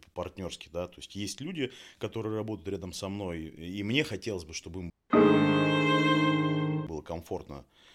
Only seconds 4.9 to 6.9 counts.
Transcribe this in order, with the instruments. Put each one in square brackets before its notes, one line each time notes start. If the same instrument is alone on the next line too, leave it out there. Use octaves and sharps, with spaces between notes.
[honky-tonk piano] G#2 G#3 A3 [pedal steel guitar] D#3 D4 D#6 [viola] C5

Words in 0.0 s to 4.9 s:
по-партнерски, да. То есть, есть люди, которые работают рядом со мной, и мне хотелось бы, чтобы им